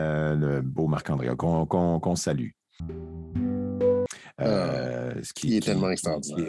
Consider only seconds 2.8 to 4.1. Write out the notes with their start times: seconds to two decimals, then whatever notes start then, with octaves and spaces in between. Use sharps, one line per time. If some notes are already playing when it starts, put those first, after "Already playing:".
Already playing: E2
2.89 G4
3.35 G2 B3
3.81 B4